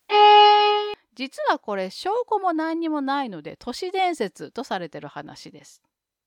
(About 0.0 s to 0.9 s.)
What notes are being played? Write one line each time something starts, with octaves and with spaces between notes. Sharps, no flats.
G#4